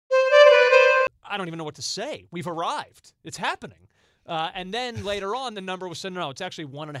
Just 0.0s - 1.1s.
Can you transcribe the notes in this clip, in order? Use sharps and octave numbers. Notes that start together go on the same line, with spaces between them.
C5
D5
C5
B4
C5